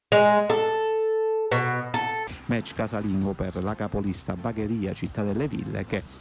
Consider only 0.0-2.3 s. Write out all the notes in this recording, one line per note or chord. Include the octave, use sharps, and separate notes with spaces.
G#3
A4
B2
A4